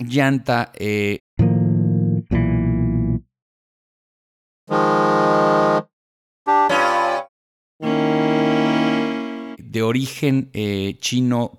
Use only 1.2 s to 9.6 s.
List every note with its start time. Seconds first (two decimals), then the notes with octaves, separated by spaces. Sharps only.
1.39 A2 D#3 F3 A#3
2.31 B1 A#2 D3 E3
4.70 D#3 F3 G#3
6.47 D4 G4
6.69 G2 C#4 F4
7.82 D#3 A#3 C#4 E4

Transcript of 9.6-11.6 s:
de origen chino